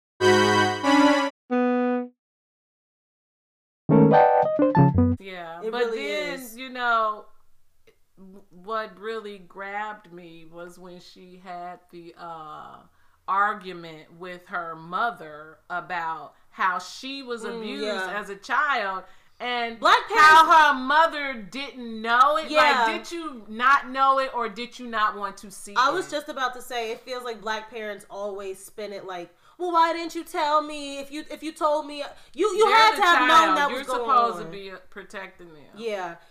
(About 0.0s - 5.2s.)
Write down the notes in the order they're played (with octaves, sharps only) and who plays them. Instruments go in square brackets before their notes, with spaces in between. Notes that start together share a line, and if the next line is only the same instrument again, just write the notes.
[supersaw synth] G#2 F#4 B5 G6
C#4 D4 B5
[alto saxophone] B3
[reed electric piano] D#3 G#3 A3 C#4 A4 A#4
B4 D5 D#5 F#5 G5 A5
D#5
D4 C5
C#3 F3 A5
F#2 B3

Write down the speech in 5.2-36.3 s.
Yeah, It but really then is. you know what really grabbed me was when she had the uh argument with her mother about how she was abused Mm, yeah. as a child and Black how her mother didn't know it Yeah. like did you not know it or did you not want to see it? I it? was just about to say, it feels like black parents always spin it like, well, why didn't you tell me? If you if you told me, you you They're had to have known child. that You're was going supposed on. to be uh, protecting them Yeah.